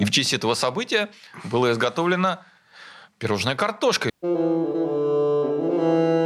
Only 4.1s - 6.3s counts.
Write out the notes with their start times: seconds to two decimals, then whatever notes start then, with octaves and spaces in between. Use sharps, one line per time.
4.23 F3
4.35 E3
4.63 D3
4.74 E3
4.85 D3
5.43 C3
5.49 D3
5.59 E3
5.68 F3
5.78 E3